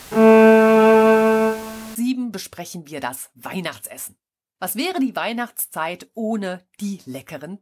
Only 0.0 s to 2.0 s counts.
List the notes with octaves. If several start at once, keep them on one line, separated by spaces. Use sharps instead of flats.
A3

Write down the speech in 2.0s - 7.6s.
7 besprechen wir das Weihnachtsessen. Was wäre die Weihnachtszeit ohne die leckeren